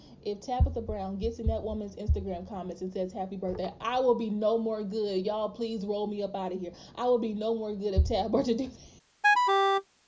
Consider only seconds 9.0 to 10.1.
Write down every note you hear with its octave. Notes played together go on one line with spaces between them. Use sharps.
G#5
B5
G4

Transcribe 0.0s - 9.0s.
If Tabitha Brown gets in that woman's Instagram comments and says happy birthday, I will be no more good. Y'all, please roll me up out of here. I will be no more good if Tab were to do